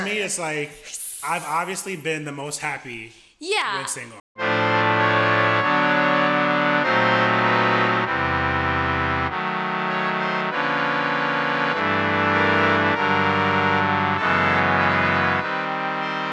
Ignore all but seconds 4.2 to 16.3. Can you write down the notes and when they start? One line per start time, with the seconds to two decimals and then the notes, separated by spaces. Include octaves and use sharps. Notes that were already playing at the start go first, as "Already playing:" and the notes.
4.38 A2 F3 A3 D4 C5
4.98 C#5
5.60 D3 F#3 B3 D4
6.82 A#2 F#3 A3 C4 D#4 C5
7.44 B4
8.04 E2 C3 E3 G3 C4
9.27 D#3 F#3 A3
9.88 C#5
10.19 C5
10.50 D3 F3 A#3 C#4 B4
11.71 G2 E3 A3 D4
12.33 A#4
12.94 G2 D3 F#3 A#4
14.16 F#2 C#3 E3 G#3 B3 A4
14.78 B4
15.39 D#3 G3 C4
16.00 C5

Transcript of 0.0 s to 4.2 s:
for me, it's like I've obviously been the most happy. yeah, when single.